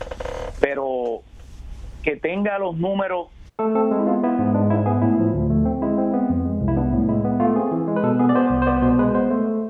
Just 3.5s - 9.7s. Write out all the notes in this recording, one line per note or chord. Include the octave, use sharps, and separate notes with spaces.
A3 A4
C4 A4
G#3
E4
B3 F4
B3 E4
G#2
G#3 D4
G#2 E4
B3 G#4
A2 E4
F3
D2
A3
C4
G#3 E4
C4
B3
F2
G#3
C2
E4
B3 D4
A2
G#3 E4
B3
A3 F4
C4 G#4
E3
G#3
B4
B2 A4
B3 G#4
D5
B3 C5
C2
C5
B3 D5
B2 C5
G#3 B4
B3 C5
A3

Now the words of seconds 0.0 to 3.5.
pero que tenga los números